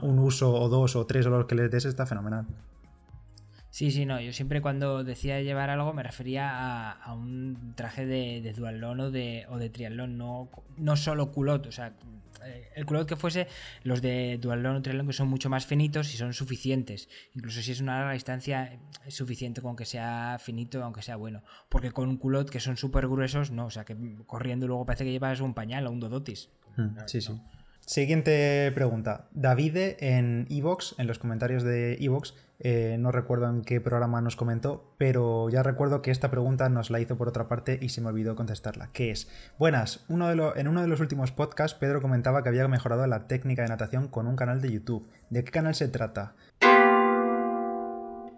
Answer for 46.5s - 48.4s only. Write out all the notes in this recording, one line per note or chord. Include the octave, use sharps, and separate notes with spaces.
A#3 B3 F4 G4